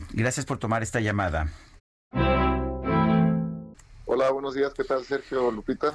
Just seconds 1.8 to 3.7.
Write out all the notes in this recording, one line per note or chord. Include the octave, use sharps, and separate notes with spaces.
C2 C3 F#3 C4 E4
F#2 E3 A3 C4 E4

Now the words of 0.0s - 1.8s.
gracias por tomar esta llamada.